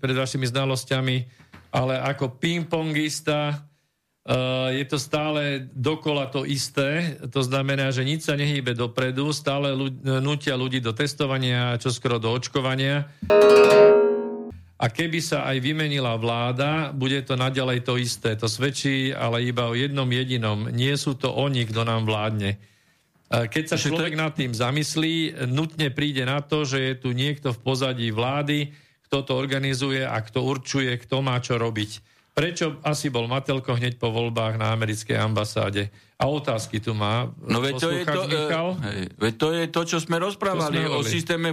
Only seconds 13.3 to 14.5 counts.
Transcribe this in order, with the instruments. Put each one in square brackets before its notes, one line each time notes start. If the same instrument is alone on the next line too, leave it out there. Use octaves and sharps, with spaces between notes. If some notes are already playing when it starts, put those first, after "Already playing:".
Already playing: [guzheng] E3 G#3 A#3
C#4
B3
A#3
G#3
D#3 F#3